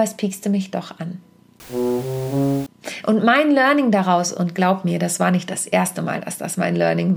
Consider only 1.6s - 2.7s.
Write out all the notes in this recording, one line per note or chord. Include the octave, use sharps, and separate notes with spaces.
B2
C3
C#3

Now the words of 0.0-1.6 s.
es piekste mich doch an.